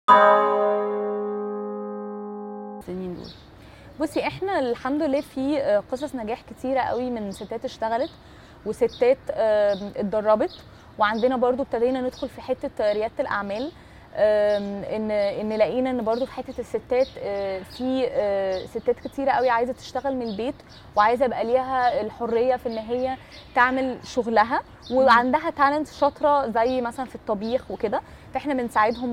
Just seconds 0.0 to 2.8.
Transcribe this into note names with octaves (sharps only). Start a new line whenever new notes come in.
G#3 C4 C#5 B5 C6 D#6